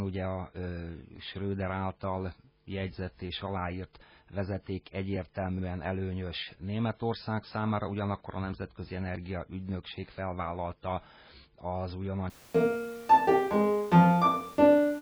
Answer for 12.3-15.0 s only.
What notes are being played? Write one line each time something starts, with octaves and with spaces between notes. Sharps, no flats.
A#3
A5
G4
G#3
F3
D6
D4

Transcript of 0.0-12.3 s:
ugye a Schröder által jegyzett és aláírt vezeték egyértelműen előnyös Németország számára, ugyanakkor a Nemzetközi Energia Ügynökség felvállalta az újonnan